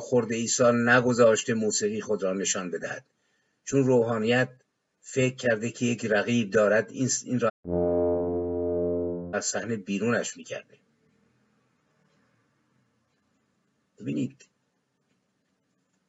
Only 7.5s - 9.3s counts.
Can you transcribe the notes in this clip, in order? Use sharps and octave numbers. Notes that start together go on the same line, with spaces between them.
F2
F2